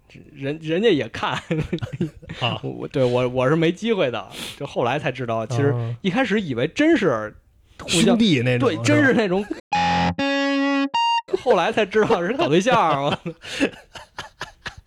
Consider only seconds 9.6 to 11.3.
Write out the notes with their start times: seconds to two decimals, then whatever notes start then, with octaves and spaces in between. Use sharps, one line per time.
9.73 F2 G#5
10.19 C#4
10.95 A#5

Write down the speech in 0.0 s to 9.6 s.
人人家也看啊， 我对我我是没机会的，就后来才知道，其实一开始以为真是兄弟那种，对，真是那种，